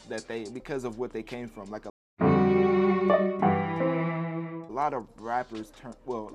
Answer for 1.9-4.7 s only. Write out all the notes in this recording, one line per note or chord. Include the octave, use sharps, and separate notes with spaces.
F2 D3 G3 F#4
D5 D#5
G2 E3 F#5
C4